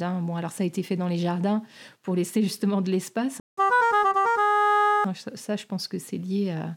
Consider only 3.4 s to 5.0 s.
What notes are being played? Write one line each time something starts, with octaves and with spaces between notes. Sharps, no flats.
G4
B4
A#4
G#4
G4
G4
A#4
G#4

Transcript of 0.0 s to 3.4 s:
Hein. Bon, alors ça a été fait dans les jardins pour laisser justement de l'espace.